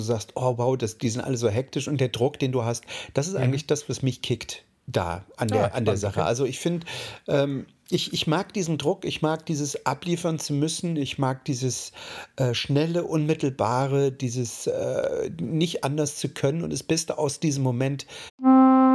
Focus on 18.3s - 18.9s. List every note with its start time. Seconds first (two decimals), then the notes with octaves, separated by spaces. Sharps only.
18.42 C4